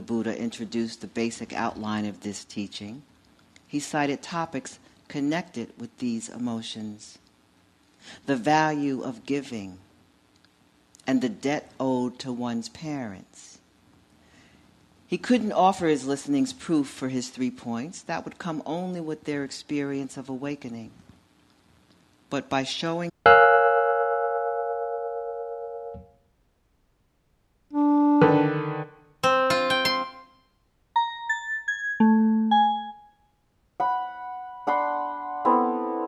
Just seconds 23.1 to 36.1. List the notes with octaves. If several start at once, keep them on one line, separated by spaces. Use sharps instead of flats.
A#4 C#5 F5 G#5 E6 F#6
D4
D3 D#3 B4
C4
F4
G5
C6
A#5
A6
G#6
A3
G#5
F#5 B5
D4 F#5 B5 C6
B3 C4 E4 A4